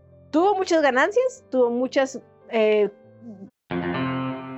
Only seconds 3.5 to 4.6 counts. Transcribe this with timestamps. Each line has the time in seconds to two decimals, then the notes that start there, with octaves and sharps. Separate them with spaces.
3.71 F2
3.83 F2
3.94 C3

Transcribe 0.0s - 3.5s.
Tuvo muchas ganancias, tuvo muchas eh,